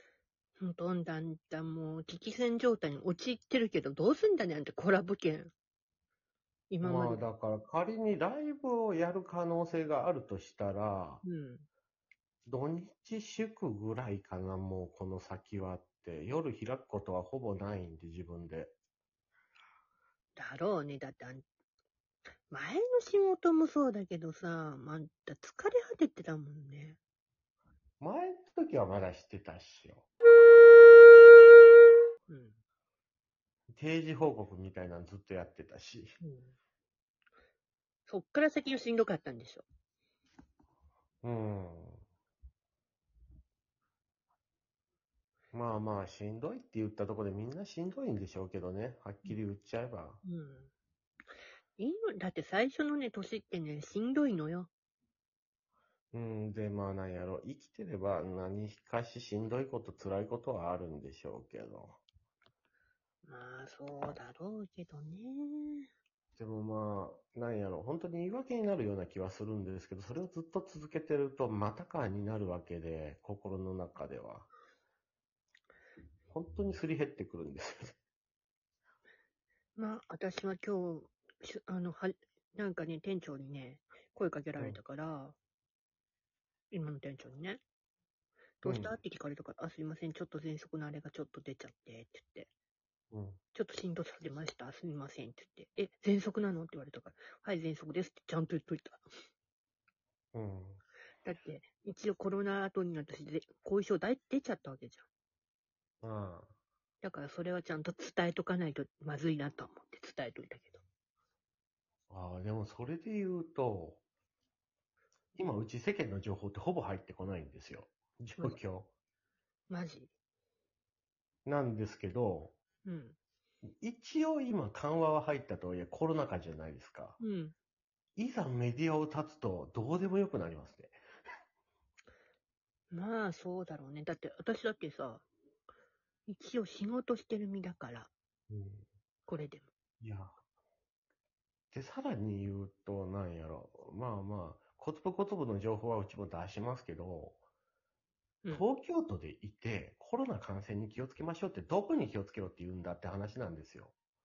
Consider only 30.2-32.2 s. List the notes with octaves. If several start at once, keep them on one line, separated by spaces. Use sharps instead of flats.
A#4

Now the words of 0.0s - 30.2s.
ほとんどあんたもう危機戦状態に陥ってるけど、どうすんだね、あんたコラボ券。今まで。まあだから仮にライブをやる可能性があるとしたら、うん。土日祝ぐらいかな、もうこの先はって。夜開くことはほぼないんで、自分で。だろうね。だってあん、前の仕事もそうだけどさ、あんた疲れ果ててたもんね。前の時はまだしてたしよ。